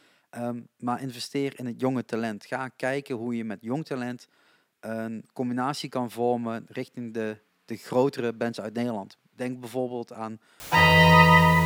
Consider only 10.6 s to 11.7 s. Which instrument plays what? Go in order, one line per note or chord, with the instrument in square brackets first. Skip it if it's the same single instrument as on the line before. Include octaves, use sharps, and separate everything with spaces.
[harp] F2 E3 [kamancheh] D#5 A#5 [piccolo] B5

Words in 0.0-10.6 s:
Ehm, maar investeer in het jonge talent. Ga kijken hoe je met jong talent een combinatie kan vormen richting de, de grotere bands uit Nederland. Denk bijvoorbeeld aan